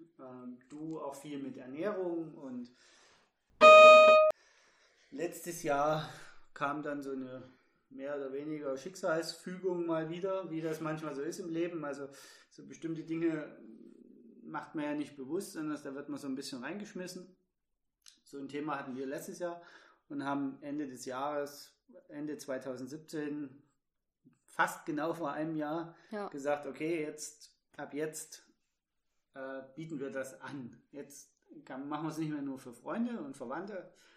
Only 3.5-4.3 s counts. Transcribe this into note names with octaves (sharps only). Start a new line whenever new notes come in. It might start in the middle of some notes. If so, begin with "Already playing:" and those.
D#5